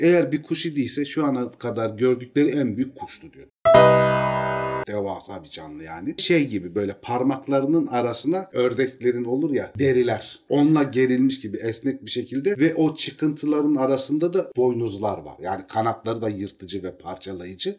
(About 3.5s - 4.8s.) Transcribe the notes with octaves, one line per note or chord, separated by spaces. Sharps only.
E5
C2 B4 D#5